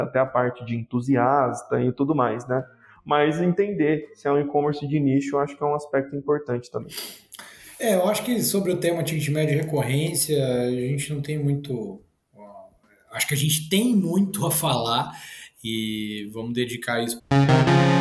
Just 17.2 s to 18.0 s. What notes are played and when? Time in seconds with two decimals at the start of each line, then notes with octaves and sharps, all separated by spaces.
17.31 C#3
17.49 C3 D#3
17.67 C#3 F3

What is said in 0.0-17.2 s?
até a parte de entusiasta e tudo mais, né? Mas entender se é um e-commerce de nicho, eu acho que é um aspecto importante também. É, eu acho que sobre o tema ticket médio recorrência, a gente não tem muito. Acho que a gente tem muito a falar e vamos dedicar isso